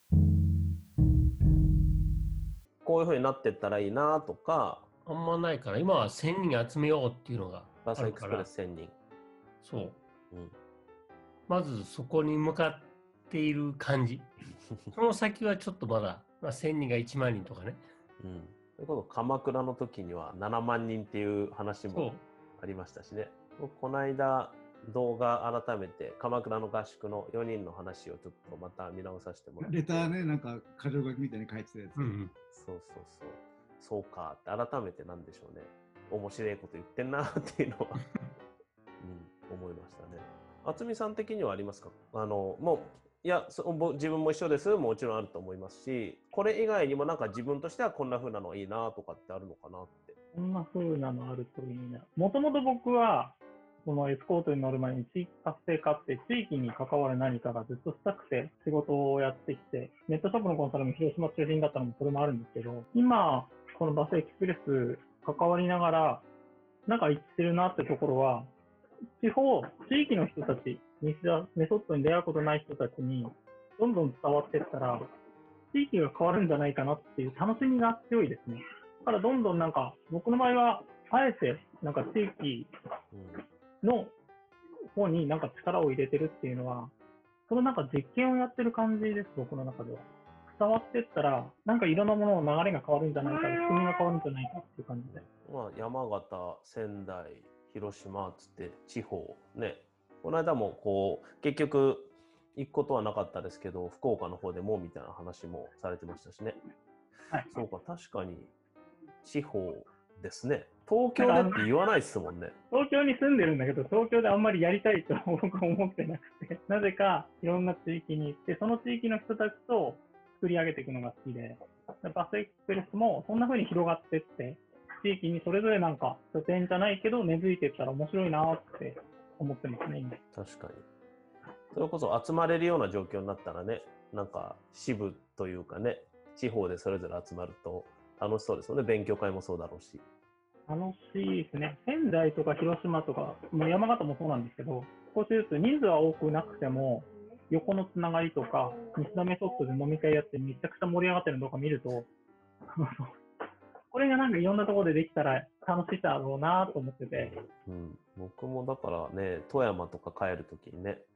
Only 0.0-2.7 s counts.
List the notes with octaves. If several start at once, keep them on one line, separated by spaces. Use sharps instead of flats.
F2 D#3 G#3
D#1 C2 D#3
F#1 C2 D#3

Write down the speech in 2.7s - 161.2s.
こういうふうになってったらいいなとかあんまないから、今は1000人集めようっていうのがあるからクスプレ、ス1000人。そう。うんまずそこに向かっている感じ。その先はちょっとまだ、まあ、1000人が1万人とかね。うん、それこそ鎌倉の時には7万人っていう話も。ありましたしね僕この間 動画改めて鎌倉の合宿の4人の話をちょっとまた見直させてもらってレターね、なんか箇条書きみたいに書いてたやつ。うんうん。そうそうそうそうかって改めてなんでしょうね面白いこと言ってんなっていうのは、うん、思いましたね渥美さん的にはありますか？あのもういやそ自分も一緒ですもちろんあると思いますしこれ以外にもなんか自分としてはこんな風なのいいなとかってあるのかなってこんな風なのあるといいな。もともと僕は、このエスコートに乗る前に地域活性化って地域に関わる何かがずっとしたくて仕事をやってきて、ネットショップのコンサルも広島中心だったのもそれもあるんですけど、今、このバスエキスプレス関わりながら、なんか一致してるなってところは、地方、地域の人たち、西田メソッドに出会うことない人たちに、どんどん伝わっていったら、地域が変わるんじゃないかなっていう楽しみが強いですね。だからどんどんなんか、僕の場合は、あえて、なんか地域の方になんか力を入れてるっていうのは、そのなんか実験をやってる感じです、僕の中では。伝わってったら、なんかいろんなものの流れが変わるんじゃないか、仕組みが変わるんじゃないかっていう感じで。まあ、山形、仙台、広島っつって地方ね、この間もこう結局行くことはなかったですけど、福岡の方でもみたいな話もされてましたしね。はいそうか、確かに地方ですね。東京でって言わないですもんね。東京に住んでるんだけど、東京であんまりやりたいと僕は思ってなくて、 なぜかいろんな地域に行って、その地域の人たちと作り上げていくのが好きで、バスエクスプレスもそんな風に広がってって、地域にそれぞれなんか拠点じゃないけど根付いていったら面白いなって思ってますね、今。確かに。それこそ集まれるような状況になったらね、なんか支部というかね、地方でそれぞれ集まると楽しそうですよね。勉強会もそうだろうし。楽しいですね。仙台とか広島とか、もう山形もそうなんですけど、少しずつ人数は多くなくても、横のつながりとか、西田メソッドで飲み会やってめちゃくちゃ盛り上がってるのとか見ると、これがなんかいろんなところでできたら楽しいだろうなと思ってて、うん、僕もだからね、富山とか帰るときにね、